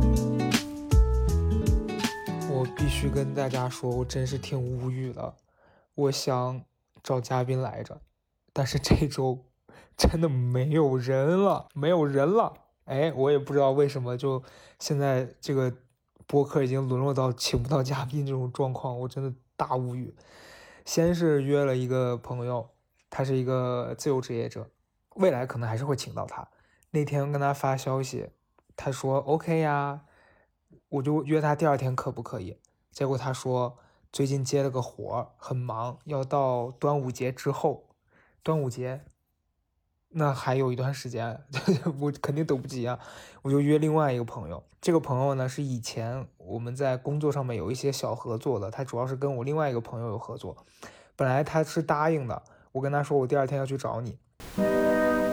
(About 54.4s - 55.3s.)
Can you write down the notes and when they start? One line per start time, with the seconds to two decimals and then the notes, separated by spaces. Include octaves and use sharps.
54.58 G3 B3 D#4 D#5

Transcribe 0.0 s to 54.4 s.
我必须跟大家说，我真是挺无语的。我想找嘉宾来着，但是这周真的没有人了，没有人了。哎，我也不知道为什么，就现在这个播客已经沦落到请不到嘉宾这种状况，我真的大无语。先是约了一个朋友，他是一个自由职业者，未来可能还是会请到他。那天跟他发消息，他说 OK 呀，我就约他第二天可不可以？结果他说。最近接了个活儿，很忙，要到端午节之后。端午节，那还有一段时间，我肯定等不及啊！我就约另外一个朋友，这个朋友呢是以前我们在工作上面有一些小合作的，他主要是跟我另外一个朋友有合作。本来他是答应的，我跟他说我第二天要去找你，